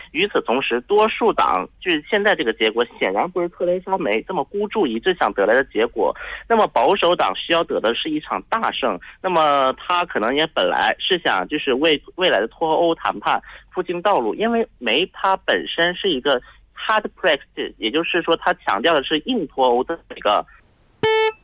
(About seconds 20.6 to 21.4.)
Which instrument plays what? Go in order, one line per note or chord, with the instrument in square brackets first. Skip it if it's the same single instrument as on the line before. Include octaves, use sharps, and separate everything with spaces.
[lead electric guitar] A4